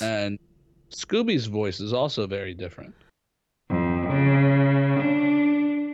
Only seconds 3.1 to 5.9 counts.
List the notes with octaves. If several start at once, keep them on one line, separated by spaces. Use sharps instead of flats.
F2
C#3
D4